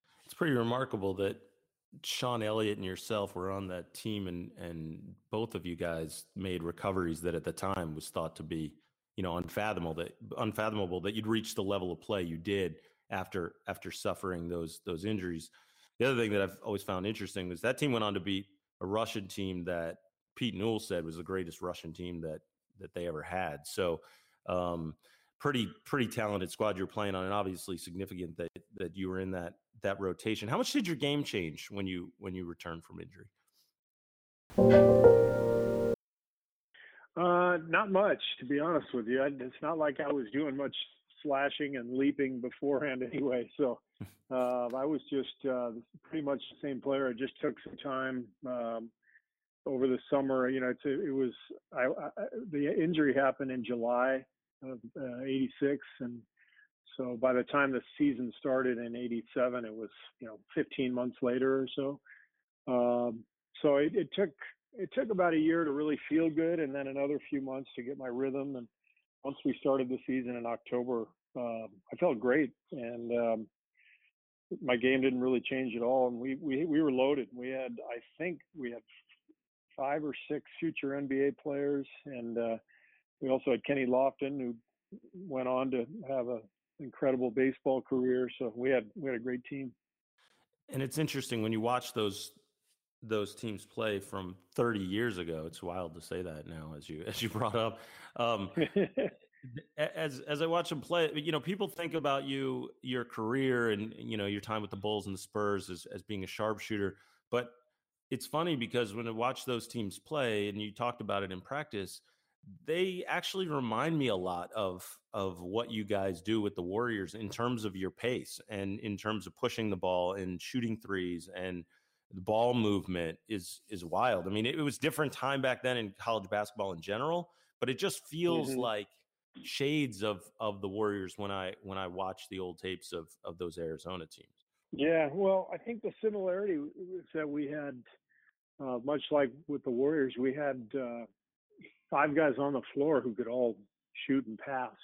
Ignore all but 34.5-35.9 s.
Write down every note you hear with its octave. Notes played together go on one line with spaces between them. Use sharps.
A#2 G3 C5
D5
C5
A#4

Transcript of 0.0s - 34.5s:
It's pretty remarkable that Sean Elliott and yourself were on that team, and and both of you guys made recoveries that at the time was thought to be you know unfathomable that unfathomable that you'd reach the level of play you did after after suffering those those injuries. The other thing that I've always found interesting was that team went on to beat a Russian team that Pete Newell said was the greatest Russian team that that they ever had. So um, pretty pretty talented squad you're playing on, and obviously significant that that you were in that that rotation. How much did your game change when you when you returned from injury?